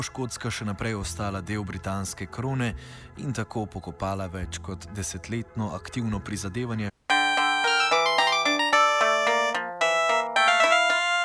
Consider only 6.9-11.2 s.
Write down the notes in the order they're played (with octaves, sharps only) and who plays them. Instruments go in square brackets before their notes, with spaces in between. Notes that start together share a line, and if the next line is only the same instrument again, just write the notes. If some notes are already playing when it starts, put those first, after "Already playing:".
[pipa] D3 [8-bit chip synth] G5
[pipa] D3
[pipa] A#4 [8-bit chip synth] F6
[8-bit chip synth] E6
[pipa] E3 [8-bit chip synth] D6
[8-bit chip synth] C6
[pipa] G4 [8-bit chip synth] A#5
[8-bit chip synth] C6
D6
[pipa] D4 [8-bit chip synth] D6
[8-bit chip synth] A#5
[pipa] A4 [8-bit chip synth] D5
[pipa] A3
A#3
F3
[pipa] E3 [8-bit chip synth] E5
[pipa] A#3
[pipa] A3 [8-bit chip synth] G5
[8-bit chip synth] F5
[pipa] E4 [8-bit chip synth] E5
[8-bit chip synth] F5
[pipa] F4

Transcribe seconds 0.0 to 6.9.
Škotska še naprej ostala del britanske krone in tako pokopala več kot desetletno aktivno prizadevanje